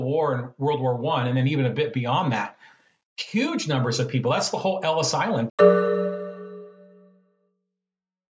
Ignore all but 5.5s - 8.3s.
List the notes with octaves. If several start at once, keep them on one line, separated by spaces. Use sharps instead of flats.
F#3 G#4 A#4 D5 D6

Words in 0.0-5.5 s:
War and World War One, and then even a bit beyond that. Huge numbers of people. That's the whole Ellis Island